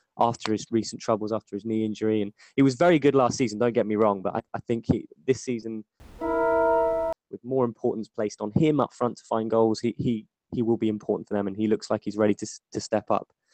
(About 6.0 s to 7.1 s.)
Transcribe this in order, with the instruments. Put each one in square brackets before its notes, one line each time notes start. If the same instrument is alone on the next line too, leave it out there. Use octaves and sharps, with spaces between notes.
[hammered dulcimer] E4 [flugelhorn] A#4